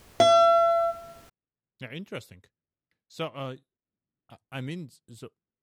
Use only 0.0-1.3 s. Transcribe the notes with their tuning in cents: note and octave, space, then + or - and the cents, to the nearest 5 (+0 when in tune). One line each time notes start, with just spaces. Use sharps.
E5 +40